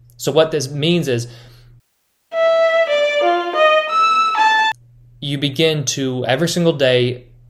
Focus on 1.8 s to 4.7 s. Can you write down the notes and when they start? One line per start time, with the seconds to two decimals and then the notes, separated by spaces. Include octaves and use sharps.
2.34 E5
2.89 D5
3.23 F4
3.56 D#5
3.90 E6
4.37 A5